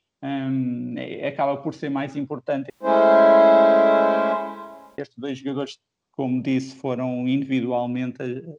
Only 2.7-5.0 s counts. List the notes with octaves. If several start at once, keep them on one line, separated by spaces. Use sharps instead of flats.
G#3 A3 C#4 E4 C5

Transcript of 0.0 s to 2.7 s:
um, é, acaba por ser mais importante.